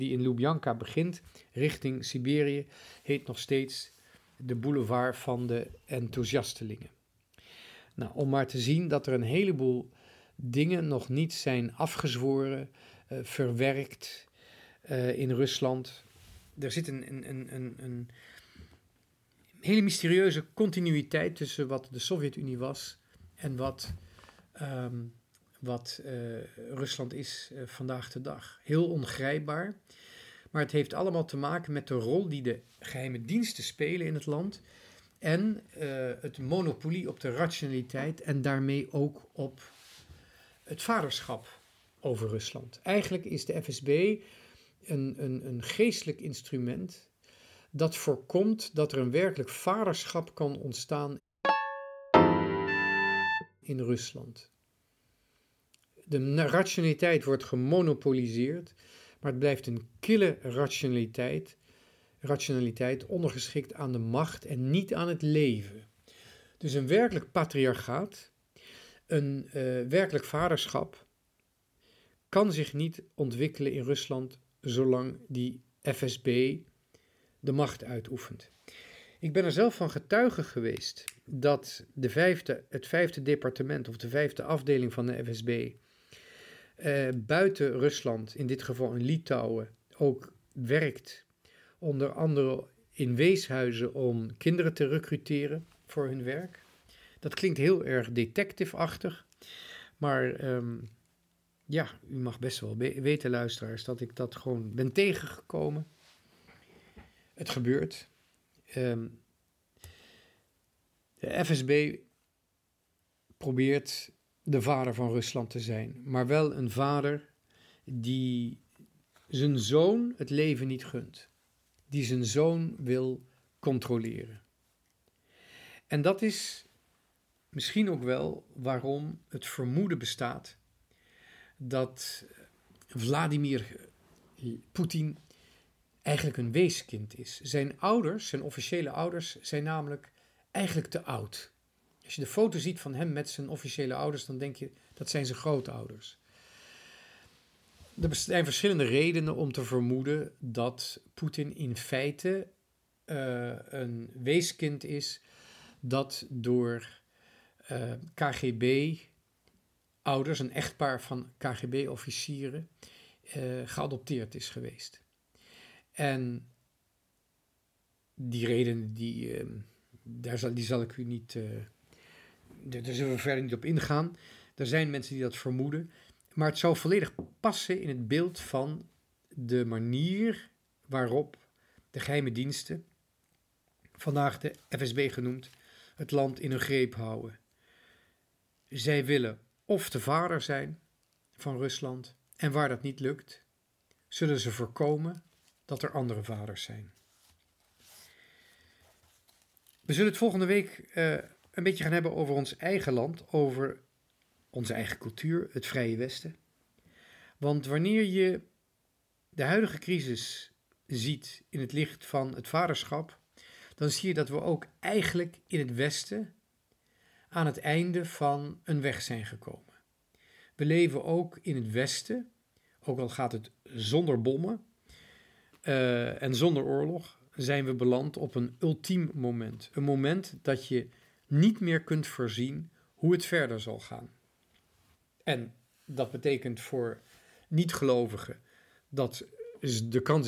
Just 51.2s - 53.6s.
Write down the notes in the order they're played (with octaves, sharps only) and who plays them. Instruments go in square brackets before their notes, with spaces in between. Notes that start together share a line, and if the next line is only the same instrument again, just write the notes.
[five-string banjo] C#5 A5
[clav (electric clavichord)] E2 F3 D#4 [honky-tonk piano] G2 [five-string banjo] A4
[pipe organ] A5